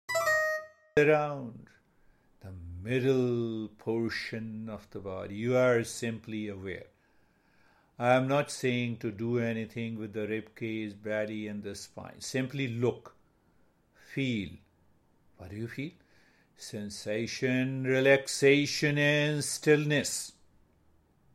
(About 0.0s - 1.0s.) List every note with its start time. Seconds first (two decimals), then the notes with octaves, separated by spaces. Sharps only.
0.09 B5
0.15 E5
0.21 D6
0.26 D#5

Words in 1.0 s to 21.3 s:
around the middle portion of the body. You are simply aware. I am not saying to do anything with the rib cage, belly, and the spine. Simply look, feel. What do you feel? Sensation, relaxation, and stillness.